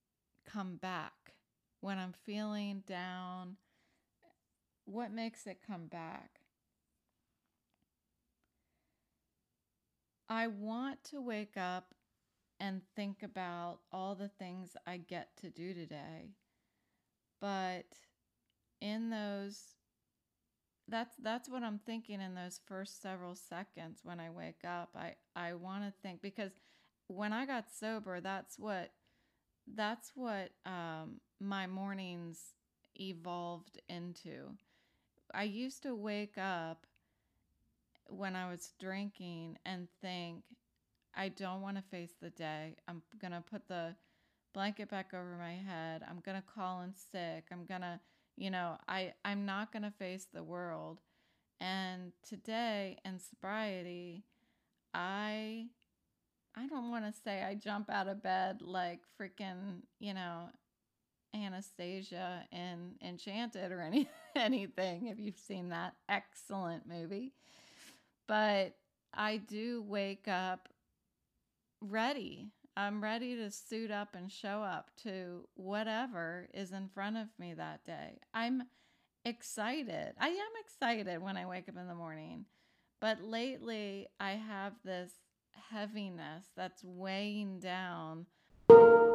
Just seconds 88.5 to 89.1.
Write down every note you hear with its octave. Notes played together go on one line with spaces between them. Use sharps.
A#4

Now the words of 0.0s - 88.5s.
come back when I'm feeling down? What makes it come back? I want to wake up and think about all the things I get to do today. But in those that's that's what I'm thinking in those first several seconds when I wake up. I I want to think because when I got sober, that's what that's what um, my mornings evolved into. I used to wake up when I was drinking and think, I don't want to face the day. I'm going to put the blanket back over my head. I'm going to call in sick. I'm going to, you know, I I'm not going to face the world. And today in sobriety, I I don't want to say I jump out of bed like freaking, you know, Anastasia in Enchanted or any anything if you've seen that excellent movie. But I do wake up ready. I'm ready to suit up and show up to whatever is in front of me that day. I'm excited. I am excited when I wake up in the morning. But lately, I have this heaviness that's weighing down